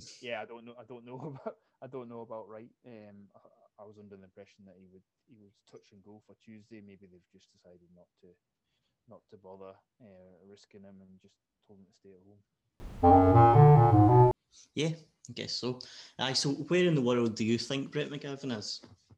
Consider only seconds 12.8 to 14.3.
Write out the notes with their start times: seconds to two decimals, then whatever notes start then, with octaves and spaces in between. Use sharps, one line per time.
13.03 F2
13.11 F#2
13.33 A#2
13.54 D3
13.76 A#2
13.92 G#2
14.08 B2